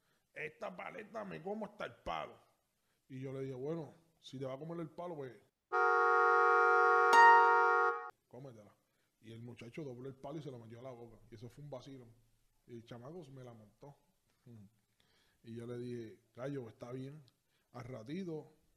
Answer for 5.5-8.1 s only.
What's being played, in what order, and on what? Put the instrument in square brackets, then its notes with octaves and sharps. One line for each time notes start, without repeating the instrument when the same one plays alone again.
[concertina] F#4 G#4 A#4
[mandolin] A#5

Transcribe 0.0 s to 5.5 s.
Esta paleta me como hasta el palo. Y yo le dije, bueno, si te va a comer el palo, pues